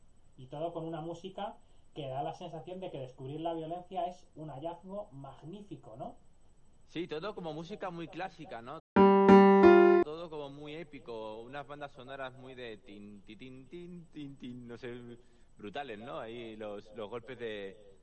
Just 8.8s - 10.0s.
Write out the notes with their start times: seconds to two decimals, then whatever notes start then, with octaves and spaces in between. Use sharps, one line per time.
8.96 G3
9.29 G3
9.63 F4